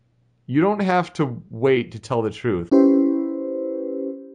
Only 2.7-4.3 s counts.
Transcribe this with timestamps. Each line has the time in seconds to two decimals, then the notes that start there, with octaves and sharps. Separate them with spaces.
2.71 C#4 E4 G4 B4 C5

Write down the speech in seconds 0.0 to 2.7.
You don't have to wait to tell the truth.